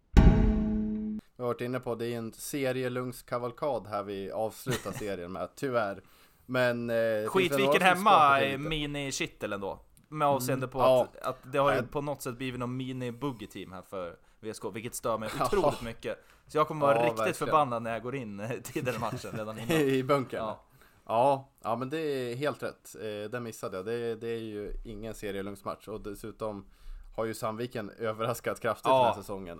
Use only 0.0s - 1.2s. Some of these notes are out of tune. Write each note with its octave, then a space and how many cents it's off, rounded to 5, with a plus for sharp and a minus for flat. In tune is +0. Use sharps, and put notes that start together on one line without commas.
A3 -45 D#4 +30